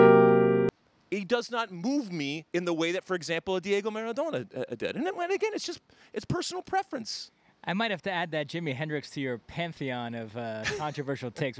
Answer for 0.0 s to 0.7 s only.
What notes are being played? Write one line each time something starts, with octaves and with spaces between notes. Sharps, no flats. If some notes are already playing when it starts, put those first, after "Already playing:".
Already playing: C3 F#3 A#3 G4 A#4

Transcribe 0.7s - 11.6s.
he does not move me in the way that, for example, a Diego Maradona uh, did. And again, it's just it's personal preference. I might have to add that Jimi Hendrix to your pantheon of uh, controversial takes.